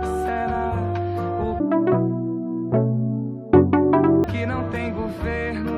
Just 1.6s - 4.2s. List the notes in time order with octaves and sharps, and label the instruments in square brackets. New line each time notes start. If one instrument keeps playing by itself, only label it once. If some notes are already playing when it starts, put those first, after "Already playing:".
Already playing: [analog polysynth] B2 G3 C#4 D4 E4
E4
F#4
B2 F#3 B3 E4
B2 A3 C#4
F#2 C#3 F#3 B3 D4 F#4
D4 F#4
E4 G4
E4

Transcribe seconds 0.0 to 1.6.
será? O